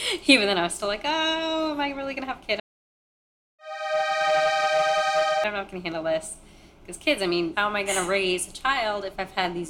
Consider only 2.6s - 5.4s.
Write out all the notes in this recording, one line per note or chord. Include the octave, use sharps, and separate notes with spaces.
D#5 G5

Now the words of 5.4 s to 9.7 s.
I'm not gonna handle this. Because kids, I mean, how am I gonna raise a child if I've had these